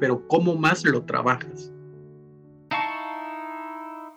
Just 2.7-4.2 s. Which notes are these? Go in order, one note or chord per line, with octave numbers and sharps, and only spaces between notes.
D#4 E4 F5 A5 C#6